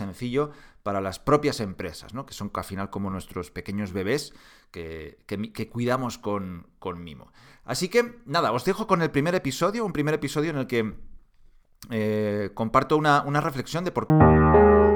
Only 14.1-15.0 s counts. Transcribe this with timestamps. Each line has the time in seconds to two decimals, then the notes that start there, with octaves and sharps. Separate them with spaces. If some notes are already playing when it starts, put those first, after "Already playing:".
Already playing: D#3
14.20 D#2
14.54 G#3